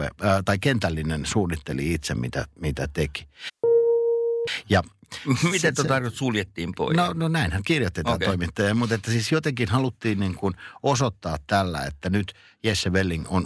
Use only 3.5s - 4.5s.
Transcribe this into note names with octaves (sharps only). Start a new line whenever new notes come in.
A#4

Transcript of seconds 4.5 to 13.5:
Ja Miten se- tuo tarkoitus suljettiin pois? No, no näin hän kirjoitti tämä Okei. toimittaja, mutta että siis jotenkin haluttiin niin kuin osoittaa tällä, että nyt Jesse Welling on